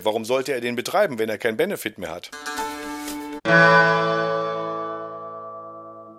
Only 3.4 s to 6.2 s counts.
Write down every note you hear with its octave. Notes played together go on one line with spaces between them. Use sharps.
A2 E3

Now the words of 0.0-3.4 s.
Warum sollte er den betreiben, wenn er keinen Benefit mehr hat?